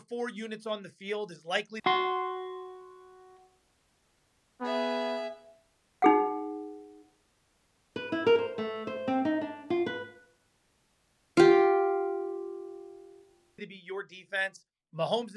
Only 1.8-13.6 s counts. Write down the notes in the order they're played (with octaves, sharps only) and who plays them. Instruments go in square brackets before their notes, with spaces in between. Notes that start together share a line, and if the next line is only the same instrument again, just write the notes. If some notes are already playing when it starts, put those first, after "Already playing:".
[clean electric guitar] F#4 C6
[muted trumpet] B3 [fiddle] G#4 E5
[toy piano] D#4 G#4 F#5
[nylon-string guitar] B4
E4
A#4
C5
A3
C5
C4
D#4
D4
F4
B4
[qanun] F4 G4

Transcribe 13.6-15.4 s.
to be your defense. Mahomes